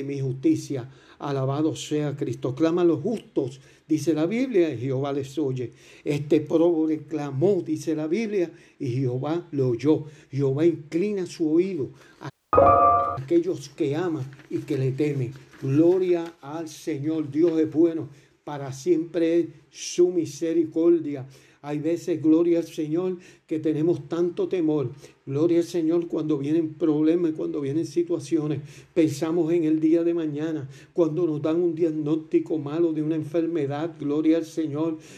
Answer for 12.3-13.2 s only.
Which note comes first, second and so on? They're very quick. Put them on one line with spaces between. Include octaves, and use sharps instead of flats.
D#6 C#5 F5 D6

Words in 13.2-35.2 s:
aquellos que aman y que le temen. Gloria al Señor, Dios es bueno, para siempre su misericordia. Hay veces, gloria al Señor, que tenemos tanto temor. Gloria al Señor cuando vienen problemas, cuando vienen situaciones. Pensamos en el día de mañana, cuando nos dan un diagnóstico malo de una enfermedad. Gloria al Señor.